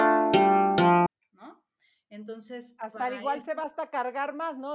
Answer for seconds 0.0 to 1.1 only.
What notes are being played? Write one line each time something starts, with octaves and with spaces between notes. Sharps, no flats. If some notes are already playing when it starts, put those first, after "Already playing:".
Already playing: A3 D4 F4
G3
F3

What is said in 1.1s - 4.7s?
¿no? Entonces. Hasta igual se va hasta cargar más, ¿no?